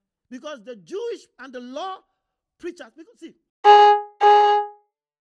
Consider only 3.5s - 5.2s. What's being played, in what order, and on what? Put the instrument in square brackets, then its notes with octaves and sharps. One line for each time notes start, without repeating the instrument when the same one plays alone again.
[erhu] G#4
G#4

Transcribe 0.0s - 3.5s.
Because the Jewish and the law preachers, because see,